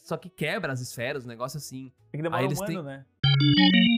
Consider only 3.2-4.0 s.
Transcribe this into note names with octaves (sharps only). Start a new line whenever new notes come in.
C#3 G5
D4
F#3 G#5
A#3